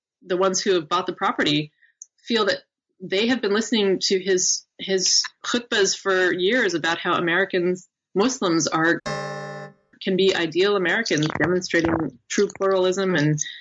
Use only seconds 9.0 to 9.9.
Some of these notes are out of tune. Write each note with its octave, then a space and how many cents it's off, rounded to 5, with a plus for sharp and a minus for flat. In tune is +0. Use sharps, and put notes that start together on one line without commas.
D3 -5 G3 +40 C5 +40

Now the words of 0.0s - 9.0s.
the ones who have bought the property, feel that they have been listening to his his khutbas for years about how Americans Muslims are